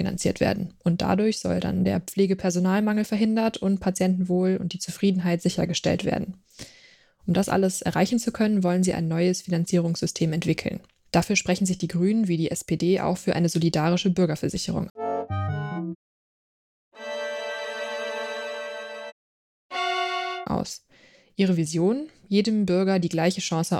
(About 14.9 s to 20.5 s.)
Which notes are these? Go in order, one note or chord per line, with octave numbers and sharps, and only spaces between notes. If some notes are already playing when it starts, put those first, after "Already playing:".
F#2 A#3 A4
G2 D#5 G5
D3 G#3 F#5
F3 E4
A3 A#3 D5 E6 G6 B6
F#4 F5